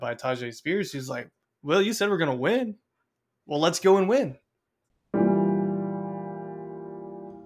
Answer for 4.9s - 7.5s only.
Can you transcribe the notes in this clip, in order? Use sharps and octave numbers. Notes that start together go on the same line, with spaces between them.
A#2 E3 G3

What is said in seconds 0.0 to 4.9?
by Tyjae Spears. He's like, well, you said we're gonna win. Well, let's go and win